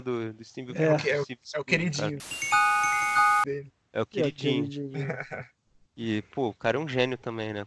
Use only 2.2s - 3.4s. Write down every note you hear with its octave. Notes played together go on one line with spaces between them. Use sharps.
F7
C#7
G#5 D#6 F#6 D#7
C#7
C7
C#7
G#5 D#6 F#6